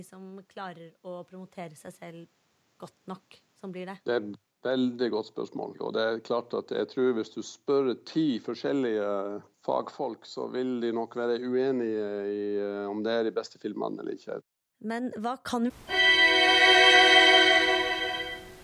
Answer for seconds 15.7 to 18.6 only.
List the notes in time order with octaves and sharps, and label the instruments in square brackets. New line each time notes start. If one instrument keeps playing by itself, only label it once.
[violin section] E4 F#4 B4 G6 B6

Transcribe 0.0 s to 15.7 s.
som klarer å promotere seg selv godt nok, som blir det? Det er Veldig godt spørsmål. og det er klart at jeg tror Hvis du spør ti forskjellige fagfolk, så vil de nok være uenige i eh, om det er de beste filmene eller ikke. Men hva kan